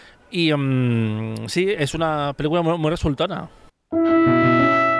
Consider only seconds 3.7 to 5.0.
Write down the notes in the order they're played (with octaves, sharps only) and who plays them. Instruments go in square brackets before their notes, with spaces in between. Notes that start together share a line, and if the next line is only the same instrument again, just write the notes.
[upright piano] E4 [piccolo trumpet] E5
[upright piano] E4
B2
B2
C#4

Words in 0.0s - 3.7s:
Y um, sí, es una película muy, muy, resultona.